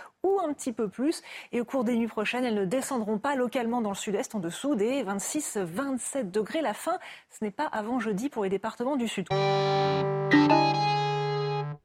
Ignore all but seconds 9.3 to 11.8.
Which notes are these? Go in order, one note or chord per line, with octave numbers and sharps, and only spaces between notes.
F#2 D3 G3 G5
F3 D4 A4 A#6 B6
E4 G#4 D#5 A5
G#4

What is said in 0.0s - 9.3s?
ou un petit peu plus. Et au cours des nuits prochaines, elles ne descendront pas localement dans le sud-est en dessous des 26-27 degrés. La fin, ce n'est pas avant jeudi pour les départements du sud.